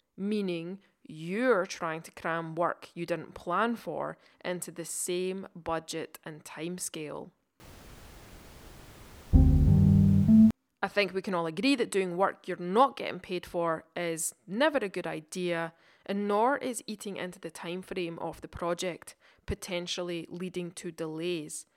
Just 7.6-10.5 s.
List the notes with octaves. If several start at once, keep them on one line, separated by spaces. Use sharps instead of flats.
F1 D2 C4
G2 D#3
A3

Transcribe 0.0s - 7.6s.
meaning you're trying to cram work you didn't plan for into the same budget and timescale.